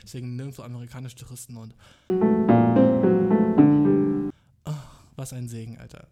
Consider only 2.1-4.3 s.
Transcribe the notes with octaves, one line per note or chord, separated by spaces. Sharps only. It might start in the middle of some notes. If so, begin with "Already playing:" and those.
Already playing: F#3
A3
A#2
C4
F#3
A3
D3
G3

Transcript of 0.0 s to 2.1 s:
Deswegen nirgendwo amerikanische Touristen und